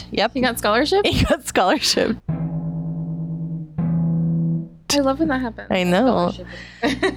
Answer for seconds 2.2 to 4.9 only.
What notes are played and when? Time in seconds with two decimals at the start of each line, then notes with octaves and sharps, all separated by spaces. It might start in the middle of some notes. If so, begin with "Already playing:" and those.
2.28 D#3 E3 G3 C4
3.78 E3 G3 B3